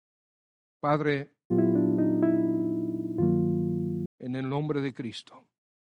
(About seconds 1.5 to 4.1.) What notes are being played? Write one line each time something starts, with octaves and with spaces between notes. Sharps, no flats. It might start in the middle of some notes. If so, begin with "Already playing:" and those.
Already playing: A#2 F#3 B3 F4 G4
E4
D4
D#4
E4
G2 D#3 F#3 A#3 F4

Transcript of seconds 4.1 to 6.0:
en el nombre de Cristo,